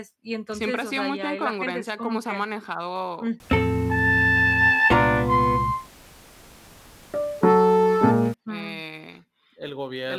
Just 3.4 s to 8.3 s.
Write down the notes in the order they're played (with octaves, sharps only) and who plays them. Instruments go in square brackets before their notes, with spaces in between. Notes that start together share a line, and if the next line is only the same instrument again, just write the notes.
[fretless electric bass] E2 A2 F3 [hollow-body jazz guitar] C4 A4
[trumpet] A5
[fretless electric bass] C2 A#2 G#3 [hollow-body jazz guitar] B3 F4 A#5 [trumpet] D4
[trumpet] C6
[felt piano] D5
[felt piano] F#3 [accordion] A4
[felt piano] A#2 G#3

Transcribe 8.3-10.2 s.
eh, el gobierno.